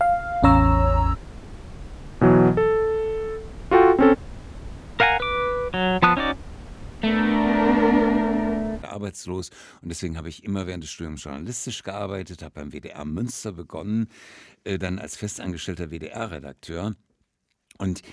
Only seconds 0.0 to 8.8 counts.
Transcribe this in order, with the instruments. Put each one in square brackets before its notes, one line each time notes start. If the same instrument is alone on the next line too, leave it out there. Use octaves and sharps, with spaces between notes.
[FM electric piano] F5
A1 E2 C#4 C#5 A#5 E6
[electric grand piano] B2 E3 F#3
A4
F4 F#4 A4 G5
C4 C#4 A4
[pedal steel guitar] A#4 F5 F#5 G#5 A#5
B4 D6
F#3
F3 B3 A5 D#6 F#6
C#4 D#4 F#4 D5
[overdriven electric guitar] A3 [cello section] B3 D4 A#4